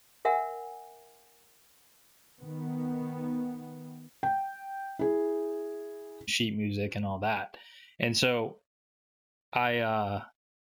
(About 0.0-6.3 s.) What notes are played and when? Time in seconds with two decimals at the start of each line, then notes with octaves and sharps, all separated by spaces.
0.25 A#4 E5 F#5 G#5
2.40 D#3 B3
4.23 G5
4.99 E4 G#4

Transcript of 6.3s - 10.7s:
sheet music and all that. And so I uh